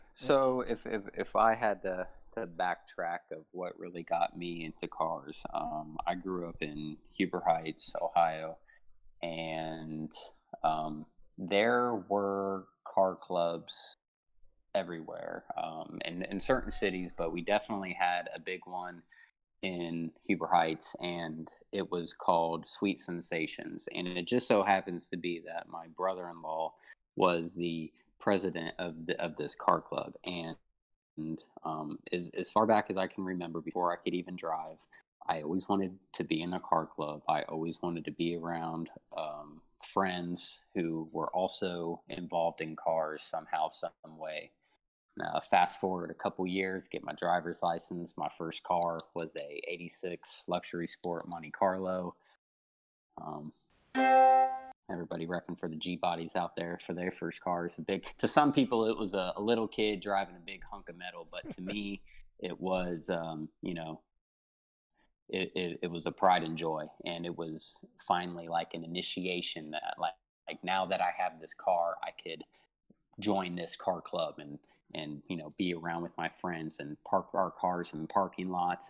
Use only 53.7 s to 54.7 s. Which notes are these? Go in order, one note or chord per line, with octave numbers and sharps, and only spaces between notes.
C4 G4 C5 E5